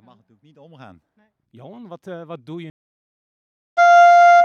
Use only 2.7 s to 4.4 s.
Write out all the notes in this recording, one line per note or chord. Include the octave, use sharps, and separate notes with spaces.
F5